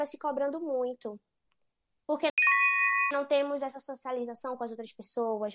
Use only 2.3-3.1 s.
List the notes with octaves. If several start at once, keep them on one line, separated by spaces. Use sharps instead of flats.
C#6 A#6 B6 D#7